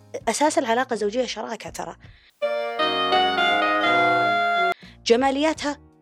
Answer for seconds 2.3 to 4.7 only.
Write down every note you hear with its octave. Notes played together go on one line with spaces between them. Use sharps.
A#3 D5
F#2 D#5
G#3 F#5
F5
G#2
D#5
D#5
B2 F5
G#3
F#3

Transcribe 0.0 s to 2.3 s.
أساس العلاقة الزوجية شراكة ترى.